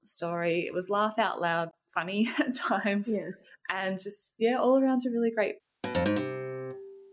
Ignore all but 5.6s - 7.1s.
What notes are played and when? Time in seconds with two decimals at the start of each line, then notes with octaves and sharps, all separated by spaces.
5.84 B2
5.95 F2
6.06 G#2
6.16 C3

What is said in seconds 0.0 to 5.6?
story. It was laugh out loud funny at times. Yeah. And just, yeah, all around a really great